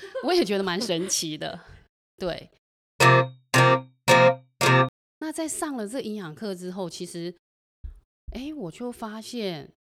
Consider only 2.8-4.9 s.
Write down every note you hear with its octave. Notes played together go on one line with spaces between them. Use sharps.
C3 F3 A#3
C3 F3 A#3
C3 F3 A#3
C3 F3 A#3